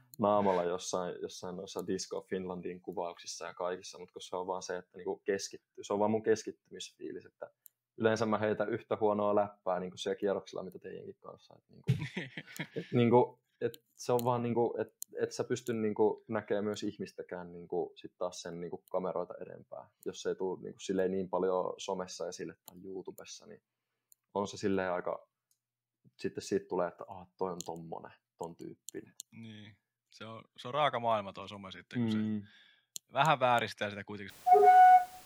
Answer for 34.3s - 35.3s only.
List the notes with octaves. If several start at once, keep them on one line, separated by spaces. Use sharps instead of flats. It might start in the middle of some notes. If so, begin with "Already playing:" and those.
F#5
G#4
F#5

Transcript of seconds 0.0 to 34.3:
naamalla jossain, jossain noissa Disco Finlandin kuvauksissa ja kaikissa, mutta kun se on vaan se, että niinku keskittyy. Se on vaan mun keskittymisfiilis, että yleensä mä heitän yhtä huonoa läppää niin kuin siellä kierroksilla, mitä teidänkin kanssa. Että niinku, et, niinku, et se on vaan, niinku, että et sä pysty niinku, näkemään myös ihmistäkään niinku, sit taas sen niinku, kameroita edempää. Jos se ei tule niinku, silleen niin paljon somessa esille tai YouTubessa, niin on se silleen aika, sitten siitä tulee, että ah, toi on tommonen, ton tyyppinen. niin. Se on, se on raaka maailma tuo some sitten, kun se Mm, vähän vääristää sitä kuitenkin